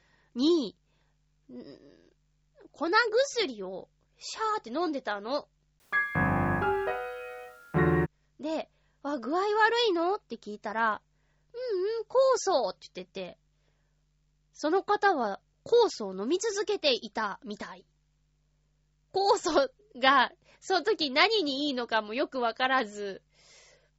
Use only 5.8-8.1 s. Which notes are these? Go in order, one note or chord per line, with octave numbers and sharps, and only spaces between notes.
D6 G#6 C7
G1 F2
G4 G#5 E6 F6
B4 D#5 F#5
E2 D3 F#3 F4 C#6 A#6